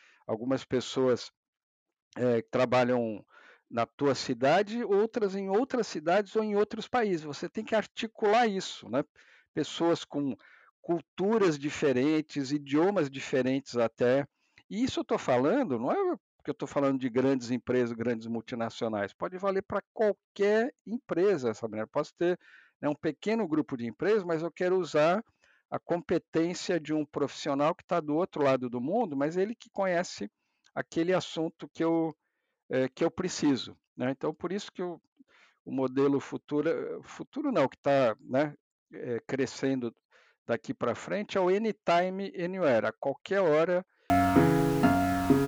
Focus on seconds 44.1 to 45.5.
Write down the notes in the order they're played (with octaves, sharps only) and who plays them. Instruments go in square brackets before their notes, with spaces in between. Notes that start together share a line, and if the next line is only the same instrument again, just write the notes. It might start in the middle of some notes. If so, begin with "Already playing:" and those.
Already playing: [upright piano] F#2 [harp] F5
[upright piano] C#3 E3
[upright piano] F#2 [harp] F5
[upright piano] C#3